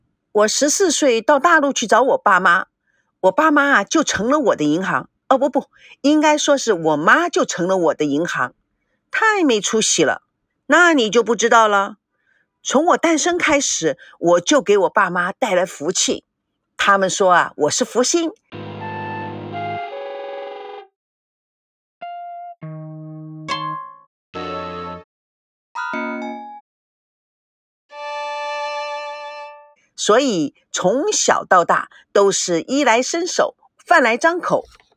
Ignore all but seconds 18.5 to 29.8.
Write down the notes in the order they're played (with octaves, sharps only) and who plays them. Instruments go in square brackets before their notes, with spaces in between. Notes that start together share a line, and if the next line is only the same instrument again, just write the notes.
[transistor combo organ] G#2 D#3 F4 [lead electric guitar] G3 B3
[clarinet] A5
[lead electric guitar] G4 G#4 [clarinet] F5
[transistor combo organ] B4 [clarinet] C#5
[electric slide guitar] F5
D#3
[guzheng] C#5 A5 C6
[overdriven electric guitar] F2 [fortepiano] D4 F#4 A#4 [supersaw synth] A4 C#5 D#5 [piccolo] E6
[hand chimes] A#5 B5 D#6 F6 F#6
A#3 C#4 F4 D#5 C#7
G#5
[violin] D5 A5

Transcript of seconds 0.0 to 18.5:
我十四岁到大陆去找我爸妈，我爸妈啊就成了我的银行。哦不不，应该说是我妈就成了我的银行，太没出息了。那你就不知道了。从我诞生开始，我就给我爸妈带来福气。他们说啊，我是福星，